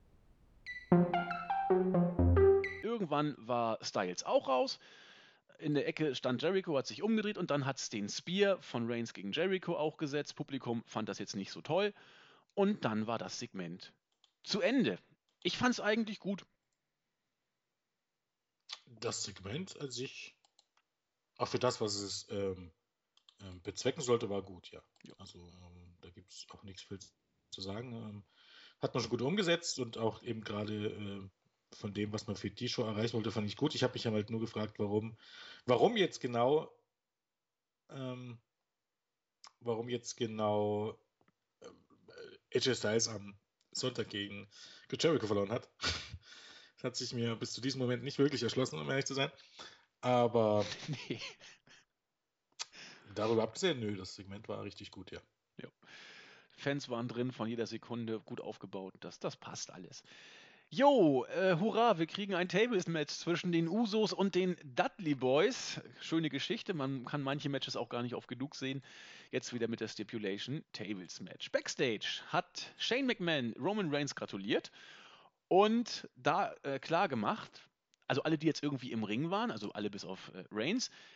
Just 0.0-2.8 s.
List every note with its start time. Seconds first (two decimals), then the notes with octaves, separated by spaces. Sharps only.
0.66 B6
0.92 F3
1.14 F5
1.31 E6
1.50 G5
1.70 F#3
1.94 F3
2.19 F2
2.37 G4
2.64 B6